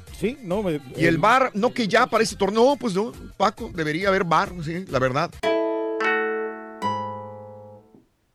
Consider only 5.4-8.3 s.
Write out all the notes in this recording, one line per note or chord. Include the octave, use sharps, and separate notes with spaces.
E4 A4 D#5
A3 F#4
G#2 B5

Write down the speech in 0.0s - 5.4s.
de- sí, no. Y el bar, no que ya para este torneo, pues no, Paco, debería haber bar, sí, la verdad.